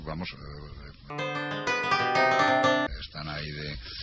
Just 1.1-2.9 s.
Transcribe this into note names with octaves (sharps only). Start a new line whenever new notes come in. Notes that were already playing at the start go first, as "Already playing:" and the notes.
Already playing: D3
B3 C5
D4
G#3
B3 B4
B3
G4
B2
C3 D#4
C4
D4
C3
C3 D4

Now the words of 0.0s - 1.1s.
vamos, eh,